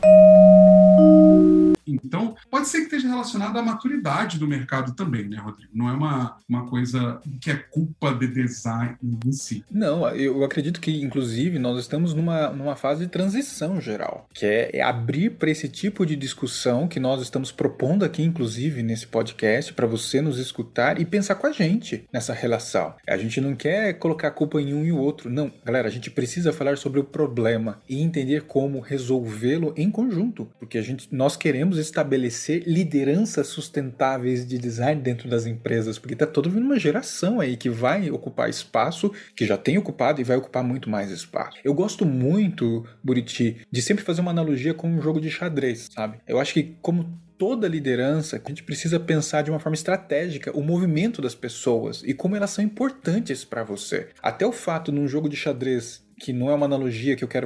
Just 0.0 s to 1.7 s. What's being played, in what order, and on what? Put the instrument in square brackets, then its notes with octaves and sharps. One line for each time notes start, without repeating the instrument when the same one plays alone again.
[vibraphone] F#3 D#5
F#3
F#3
D#4
F#4